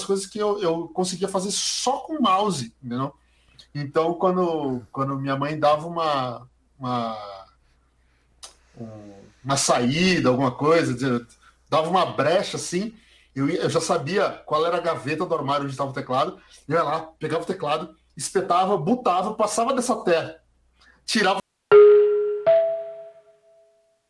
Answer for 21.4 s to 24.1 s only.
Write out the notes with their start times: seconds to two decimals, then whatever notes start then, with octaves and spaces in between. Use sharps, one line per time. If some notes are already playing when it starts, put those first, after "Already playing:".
21.72 G#4
22.47 E5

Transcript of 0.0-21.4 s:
coisas que eu, eu conseguia fazer só com mouse, entendeu? Então, quando, quando minha mãe dava uma, uma, uma saída, alguma coisa, dava uma brecha assim, Eu, eu já sabia qual era a gaveta do armário onde estava o teclado, ia lá, pegava o teclado, espetava, botava, passava dessa terra, tirava